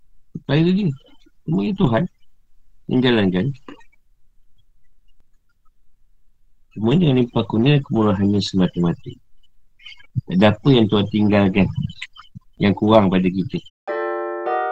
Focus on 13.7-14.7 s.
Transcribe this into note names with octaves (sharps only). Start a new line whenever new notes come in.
F4 A4 D5 G5
G4 A#4 D#5 F#5